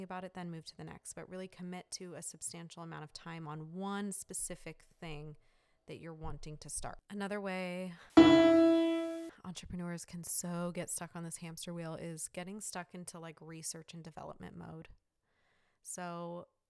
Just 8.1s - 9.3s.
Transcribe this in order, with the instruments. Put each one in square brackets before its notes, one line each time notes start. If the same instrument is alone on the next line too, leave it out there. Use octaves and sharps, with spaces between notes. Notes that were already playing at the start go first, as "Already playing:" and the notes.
[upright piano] E4